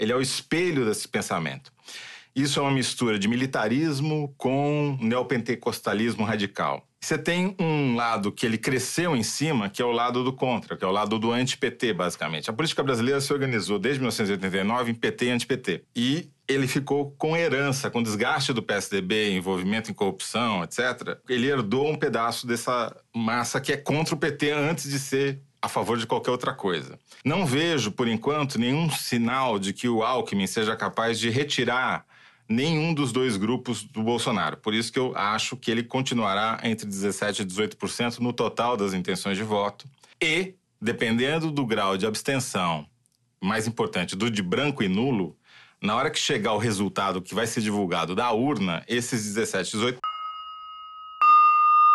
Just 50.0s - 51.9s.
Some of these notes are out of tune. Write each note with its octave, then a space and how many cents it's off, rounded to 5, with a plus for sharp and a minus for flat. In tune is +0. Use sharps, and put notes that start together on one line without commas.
D#6 +30
D#6 -35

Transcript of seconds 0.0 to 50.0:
Ele é o espelho desse pensamento. Isso é uma mistura de militarismo com neopentecostalismo radical. Você tem um lado que ele cresceu em cima, que é o lado do contra, que é o lado do anti-PT, basicamente. A política brasileira se organizou desde 1989 em PT e anti-PT. E ele ficou com herança, com desgaste do PSDB, envolvimento em corrupção, etc. Ele herdou um pedaço dessa massa que é contra o PT antes de ser a favor de qualquer outra coisa. Não vejo, por enquanto, nenhum sinal de que o Alckmin seja capaz de retirar nenhum dos dois grupos do Bolsonaro. Por isso que eu acho que ele continuará entre 17% e 18% no total das intenções de voto. E, dependendo do grau de abstenção, mais importante, do de branco e nulo, na hora que chegar o resultado que vai ser divulgado da urna, esses 17, 18